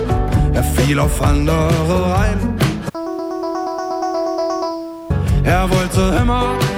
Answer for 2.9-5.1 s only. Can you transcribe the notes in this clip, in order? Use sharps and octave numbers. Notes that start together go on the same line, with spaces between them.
E4
F#4
E4
F#4
E4
F#4
E4
F#4
E4
F#4
E4
F#4
E4
F#4
E4